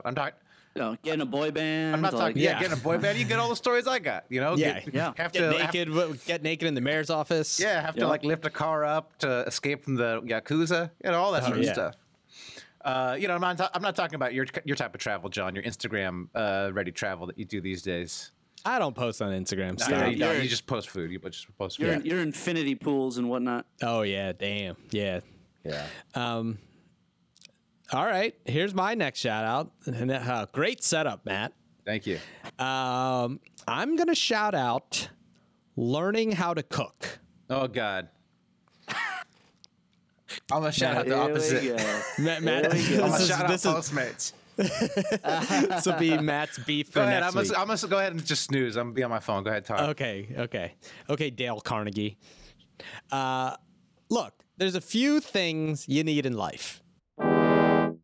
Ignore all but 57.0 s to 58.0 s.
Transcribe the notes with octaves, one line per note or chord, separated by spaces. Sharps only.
G1 E2 D3 G3 G#3 G4